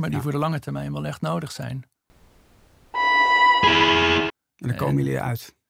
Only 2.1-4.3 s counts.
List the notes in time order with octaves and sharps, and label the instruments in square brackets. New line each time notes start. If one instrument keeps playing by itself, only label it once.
[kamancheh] B5
[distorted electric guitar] E4 G#4